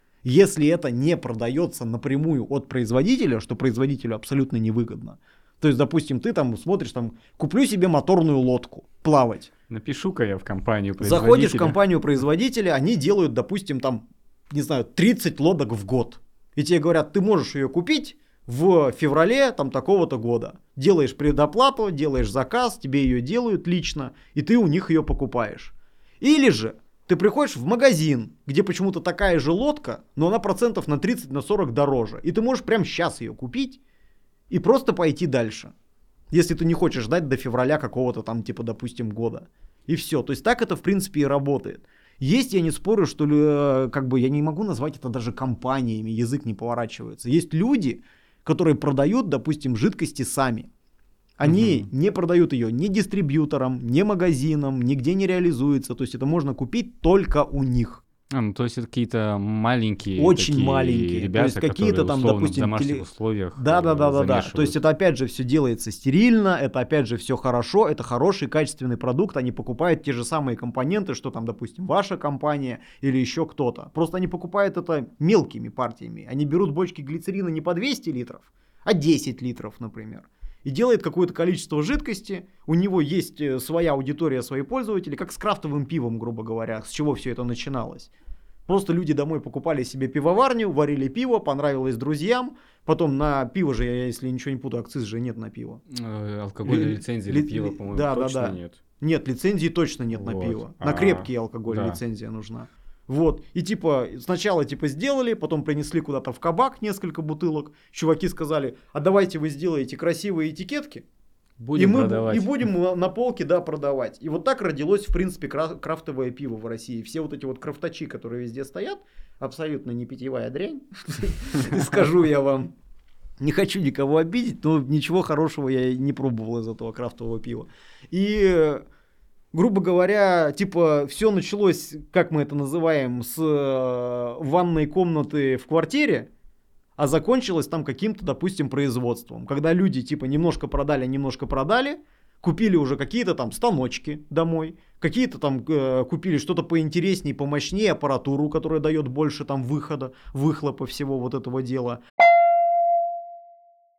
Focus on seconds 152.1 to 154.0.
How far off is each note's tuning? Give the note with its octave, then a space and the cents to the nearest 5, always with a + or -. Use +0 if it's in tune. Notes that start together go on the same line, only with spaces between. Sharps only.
F5 -25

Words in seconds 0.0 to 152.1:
Если это не продается напрямую от производителя, что производителю абсолютно невыгодно, то есть, допустим, ты там смотришь, там, куплю себе моторную лодку, плавать. Напишу-ка я в компанию производителя. Заходишь в компанию производителя, они делают, допустим, там, не знаю, 30 лодок в год. И тебе говорят, ты можешь ее купить в феврале там такого-то года. Делаешь предоплату, делаешь заказ, тебе ее делают лично, и ты у них ее покупаешь. Или же ты приходишь в магазин, где почему-то такая же лодка, но она процентов на 30, на 40 дороже. И ты можешь прямо сейчас ее купить и просто пойти дальше. Если ты не хочешь ждать до февраля какого-то там, типа, допустим, года. И все. То есть так это, в принципе, и работает. Есть, я не спорю, что э, как бы я не могу назвать это даже компаниями, язык не поворачивается. Есть люди, которые продают, допустим, жидкости сами. Они угу. не продают ее ни дистрибьюторам, ни магазинам, нигде не реализуется. То есть это можно купить только у них. А, ну, то есть это какие-то маленькие Очень маленькие. ребята, то есть какие-то там, допустим, в домашних теле... условиях Да, да, да, да, да. То есть это опять же все делается стерильно, это опять же все хорошо, это хороший качественный продукт, они покупают те же самые компоненты, что там, допустим, ваша компания или еще кто-то. Просто они покупают это мелкими партиями. Они берут бочки глицерина не по 200 литров, а 10 литров, например и делает какое-то количество жидкости, у него есть э, своя аудитория, свои пользователи, как с крафтовым пивом, грубо говоря, с чего все это начиналось. Просто люди домой покупали себе пивоварню, варили пиво, понравилось друзьям. Потом на пиво же, я, если ничего не путаю, акциз же нет на пиво. Э, алкогольной лицензии ли, пива, по-моему, да, точно да, да. нет. Нет, лицензии точно нет вот. на пиво. На А-а-а. крепкий алкоголь да. лицензия нужна. Вот. И типа сначала типа сделали, потом принесли куда-то в кабак несколько бутылок. Чуваки сказали, а давайте вы сделаете красивые этикетки. Будем и мы продавать. и будем на полке, да, продавать. И вот так родилось, в принципе, крафтовое пиво в России. Все вот эти вот крафтачи, которые везде стоят, абсолютно не питьевая дрянь, скажу я вам. Не хочу никого обидеть, но ничего хорошего я не пробовал из этого крафтового пива. И грубо говоря, типа, все началось, как мы это называем, с э, ванной комнаты в квартире, а закончилось там каким-то, допустим, производством. Когда люди типа немножко продали, немножко продали, купили уже какие-то там станочки домой, какие-то там э, купили что-то поинтереснее, помощнее аппаратуру, которая дает больше там выхода, выхлопа всего вот этого дела.